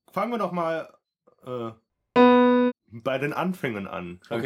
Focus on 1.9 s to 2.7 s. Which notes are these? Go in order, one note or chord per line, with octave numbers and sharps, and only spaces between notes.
B3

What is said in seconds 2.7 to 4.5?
bei den Anfängen an, sag Okay.